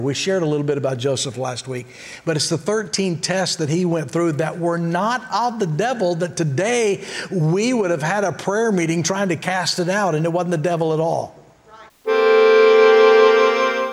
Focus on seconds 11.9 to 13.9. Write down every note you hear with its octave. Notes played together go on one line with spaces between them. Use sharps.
A#3 C4 G4 A4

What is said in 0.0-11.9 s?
We shared a little bit about Joseph last week, but it's the 13 tests that he went through that were not of the devil, that today we would have had a prayer meeting trying to cast it out, and it wasn't the devil at all.